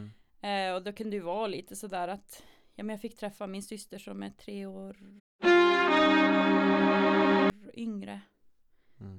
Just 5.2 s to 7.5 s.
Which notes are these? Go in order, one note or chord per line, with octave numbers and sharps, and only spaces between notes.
G3 C#4 F4
D#4
D#4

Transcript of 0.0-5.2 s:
Eh, och då kunde det ju vara lite sådär att ja, men jag fick träffa min syster som är tre år